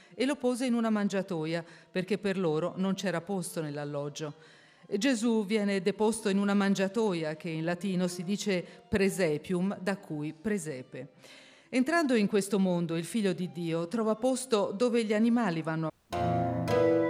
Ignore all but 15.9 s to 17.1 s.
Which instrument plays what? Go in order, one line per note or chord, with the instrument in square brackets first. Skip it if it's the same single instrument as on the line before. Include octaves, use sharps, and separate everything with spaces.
[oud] F2 [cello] A#2 E3 [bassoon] F4
[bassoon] A#2 [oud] B3 E4 [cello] B4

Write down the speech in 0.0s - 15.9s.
e lo pose in una mangiatoia perché per loro non c'era posto nell'alloggio. Gesù viene deposto in una mangiatoia che in latino si dice presepium, da cui presepe. Entrando in questo mondo, il figlio di Dio trova posto dove gli animali vanno a